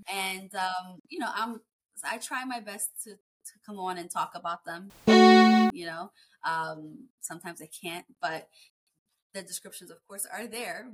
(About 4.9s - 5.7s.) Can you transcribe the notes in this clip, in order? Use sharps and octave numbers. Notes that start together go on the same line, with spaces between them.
A3 F#4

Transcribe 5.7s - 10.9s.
You know, um, sometimes I can't, but the descriptions, of course, are there.